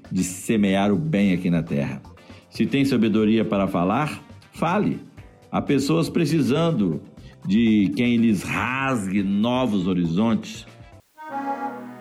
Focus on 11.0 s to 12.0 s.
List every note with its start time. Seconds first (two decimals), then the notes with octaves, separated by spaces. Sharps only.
11.17 D#4
11.29 B2 G#3 A#3 B3 C#4 D#4